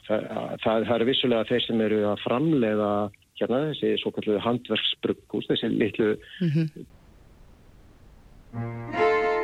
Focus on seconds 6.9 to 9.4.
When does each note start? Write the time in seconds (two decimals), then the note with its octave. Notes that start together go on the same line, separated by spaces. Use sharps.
8.55 A#2
8.92 D#4 F4 A4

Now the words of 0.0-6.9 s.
Það, það, það eru vissulega þeir sem eru að framleiða hérna þessi svo kallu handverksbrukkús, þessi litlu mm -hmm.